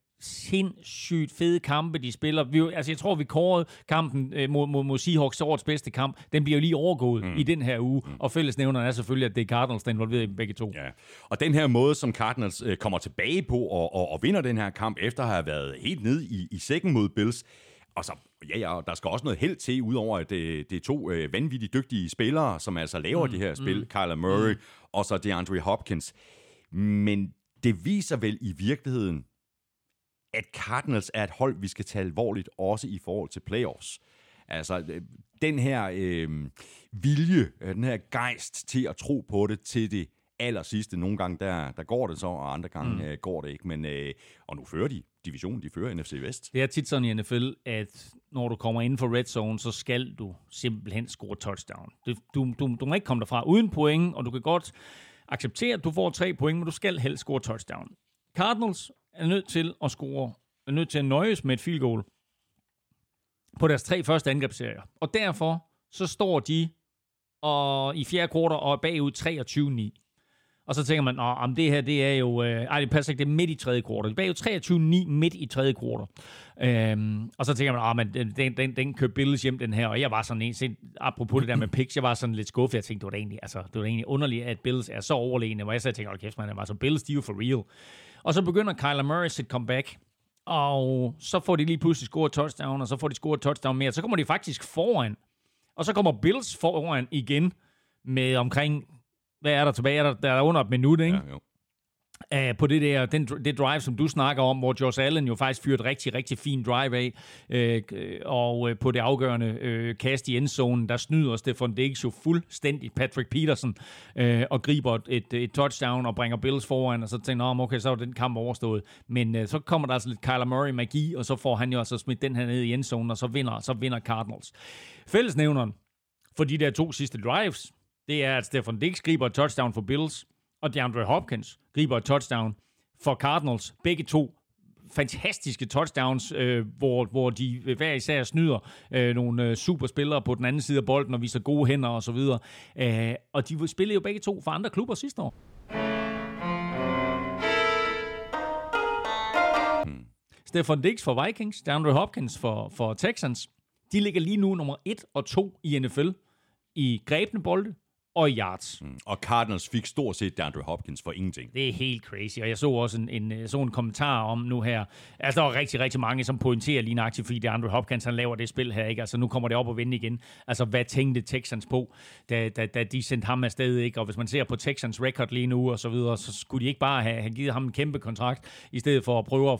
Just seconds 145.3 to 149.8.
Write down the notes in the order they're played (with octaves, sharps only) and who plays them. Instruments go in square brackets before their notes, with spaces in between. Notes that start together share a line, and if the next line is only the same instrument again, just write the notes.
[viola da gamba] C#3 E3 A3
F3
F#2 C3
E4 A4 A#4
[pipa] F3 D#4
G#4 A#4
A3
D#4 F4 F5
D4 D#4 F4 G4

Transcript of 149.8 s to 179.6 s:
Hmm. Stefan Diggs for Vikings, DeAndre Hopkins for, for Texans. De ligger lige nu nummer 1 og 2 i NFL i grebne bolde, og yards. Mm. Og Cardinals fik stort set DeAndre Hopkins for ingenting. Det er helt crazy, og jeg så også en, en, så en kommentar om nu her. Altså, der er rigtig, rigtig mange, som pointerer lige nøjagtigt, fordi DeAndre Hopkins han laver det spil her, ikke? Altså, nu kommer det op og vende igen. Altså, hvad tænkte Texans på, da, da, da de sendte ham afsted, ikke? Og hvis man ser på Texans record lige nu og så videre, så skulle de ikke bare have, have givet ham en kæmpe kontrakt, i stedet for at prøve at